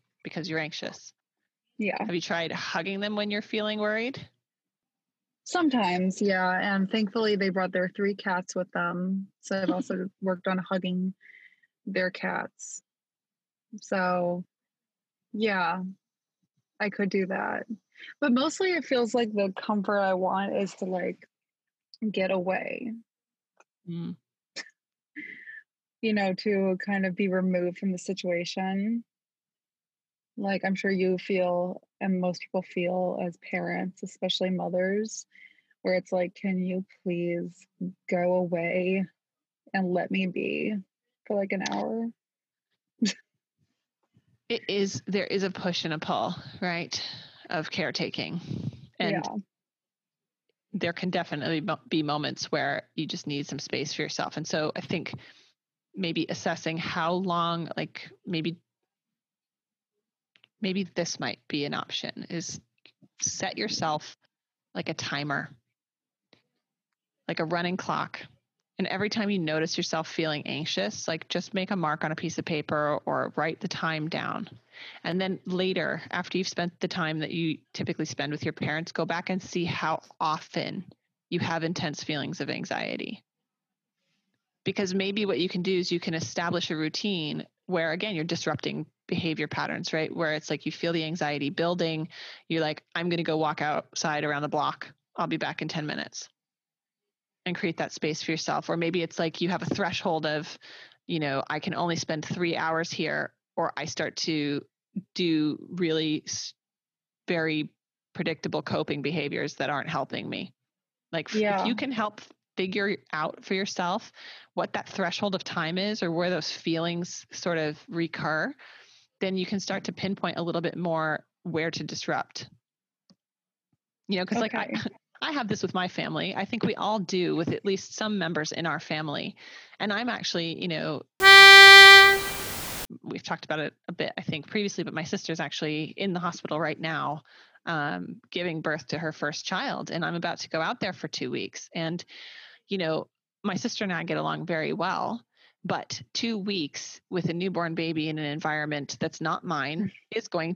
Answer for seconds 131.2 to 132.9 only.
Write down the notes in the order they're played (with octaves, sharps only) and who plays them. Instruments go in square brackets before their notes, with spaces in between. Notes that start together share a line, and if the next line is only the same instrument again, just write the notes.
[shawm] G4